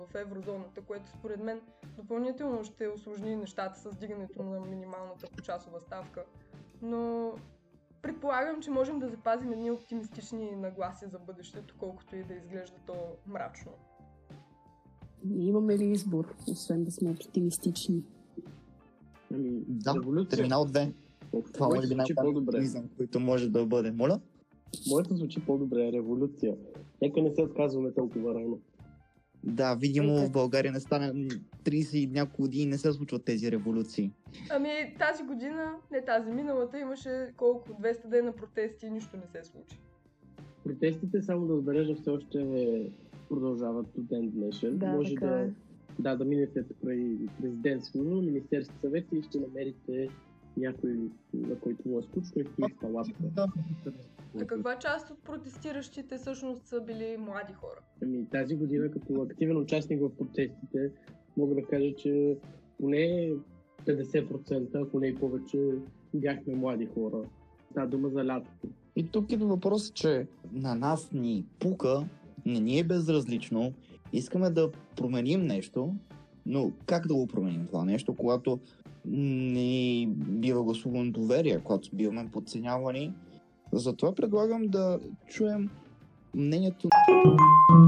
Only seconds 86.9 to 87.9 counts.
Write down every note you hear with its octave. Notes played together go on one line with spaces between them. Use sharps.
G#5
F#4
D#3
C6
E3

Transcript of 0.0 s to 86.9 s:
в еврозоната, което според мен допълнително ще осложни нещата с дигането на минималната почасова ставка. Но предполагам, че можем да запазим едни оптимистични нагласи за бъдещето, колкото и да изглежда то мрачно. Имаме ли избор, освен да сме оптимистични? Ами, да, терминал 2. Това може би най-добре, който може да бъде. Моля? Може да звучи по-добре. Революция. Нека не се отказваме толкова рано. Да, видимо в България не стане 30 и няколко години не се случват тези революции. Ами тази година, не тази, миналата имаше колко 200 дена протести и нищо не се случи. Протестите, само да отбележа, все още продължават до ден днешен. Да, Може така да, е. да, да минете край президентство, Министерски съвет и ще намерите някой, на който му е скучно и стои с палатка. А каква част от протестиращите всъщност са били млади хора? Ами, тази година, като активен участник в протестите, мога да кажа, че поне 50%, ако не и повече, бяхме млади хора. Става дума за лятото. И тук идва въпрос, че на нас ни пука не ни е безразлично, искаме да променим нещо, но как да го променим това нещо, когато не бива гласувано доверие, когато биваме подценявани. Затова предлагам да чуем мнението